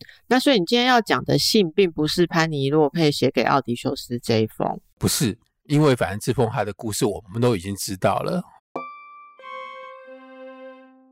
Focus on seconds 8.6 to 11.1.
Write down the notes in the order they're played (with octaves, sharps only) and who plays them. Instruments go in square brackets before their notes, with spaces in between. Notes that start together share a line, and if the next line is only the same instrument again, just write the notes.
[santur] D6
[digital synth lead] C5 [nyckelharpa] C6 C#6
[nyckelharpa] C4